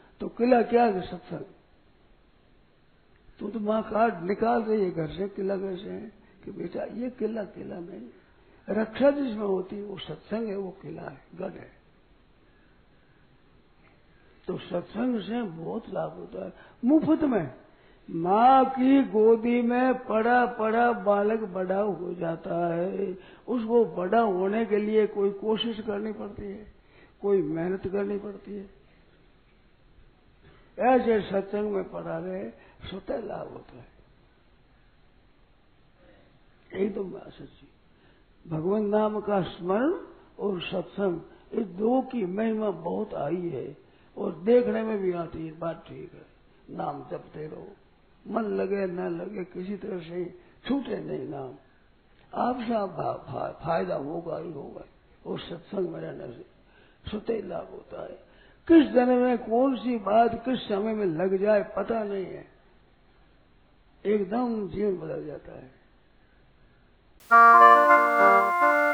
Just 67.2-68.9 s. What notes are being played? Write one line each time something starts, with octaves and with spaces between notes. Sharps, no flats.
A#3 A#4
F4
D5
D4
F5
A#3
G3
F4
D4